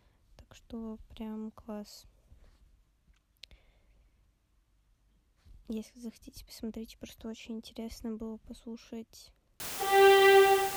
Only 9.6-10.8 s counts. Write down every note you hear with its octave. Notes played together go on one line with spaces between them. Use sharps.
G4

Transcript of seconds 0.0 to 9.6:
Так что прям класс. Если захотите, посмотрите, просто очень интересно было послушать.